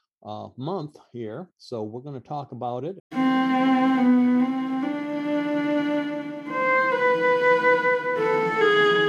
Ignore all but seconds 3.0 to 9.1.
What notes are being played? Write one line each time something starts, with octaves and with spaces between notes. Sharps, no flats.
C4
B3
C4
D4
C5
B4
A4
G#4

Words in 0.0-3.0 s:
uh, month here. So we're going to talk about it.